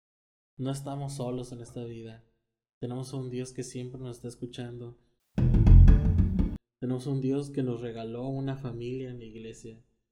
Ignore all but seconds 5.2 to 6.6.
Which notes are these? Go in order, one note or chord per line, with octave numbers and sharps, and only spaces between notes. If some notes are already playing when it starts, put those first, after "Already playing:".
E1
A1
F1
D3
F2
F#3
D4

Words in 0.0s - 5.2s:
No estamos solos en esta vida. Tenemos un Dios que siempre nos está escuchando.